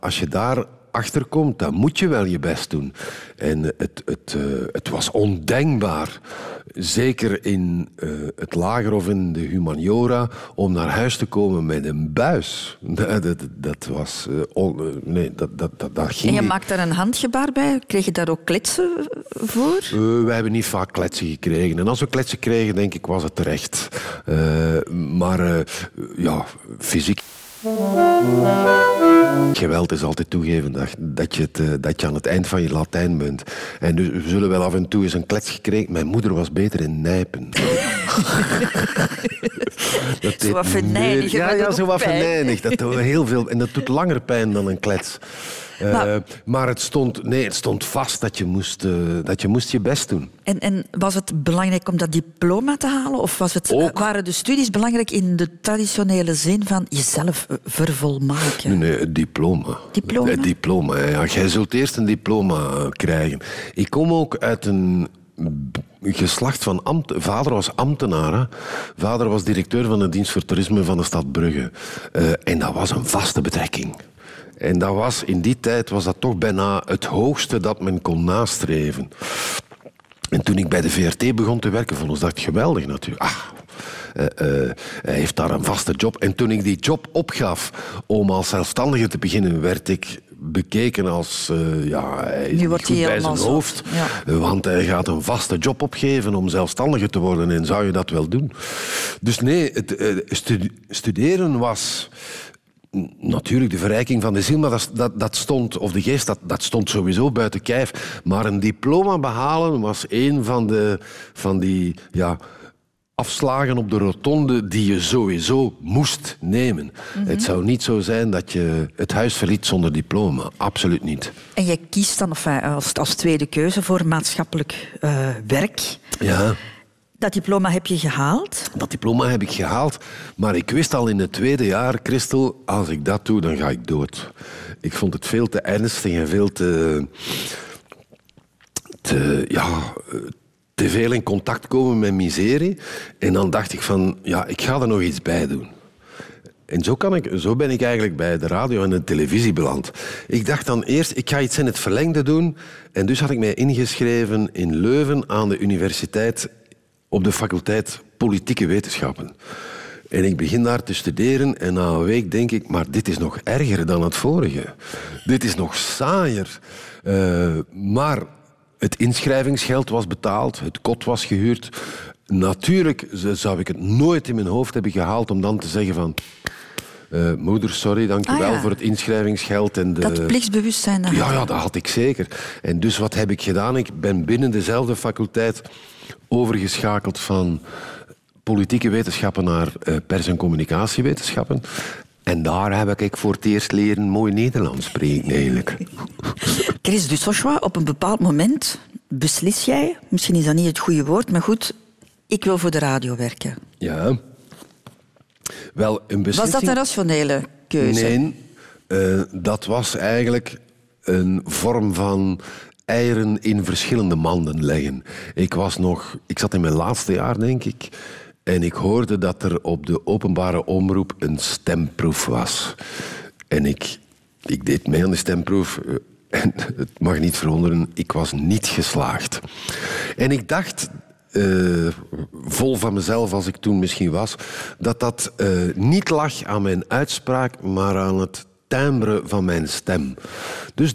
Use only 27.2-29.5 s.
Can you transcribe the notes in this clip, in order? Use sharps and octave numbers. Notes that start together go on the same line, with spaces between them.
A3
G3
F4
B2
G3
B4
E4
C#3